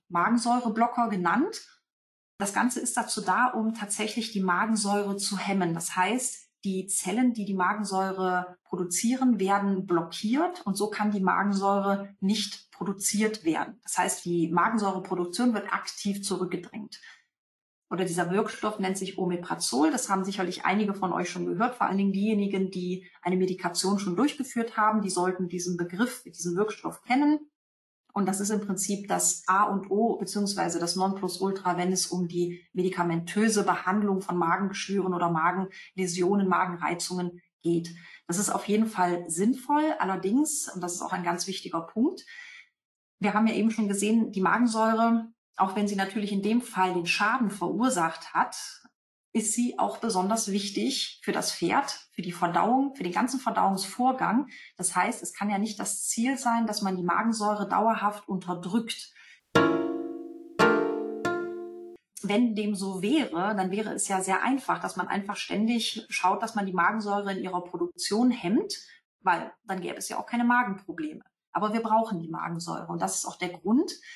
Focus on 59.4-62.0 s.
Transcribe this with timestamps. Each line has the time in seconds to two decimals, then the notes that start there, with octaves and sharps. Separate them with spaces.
59.55 C#4 E4 F4 A#4
60.59 A3 D4 F4 G4 A#4
61.25 F4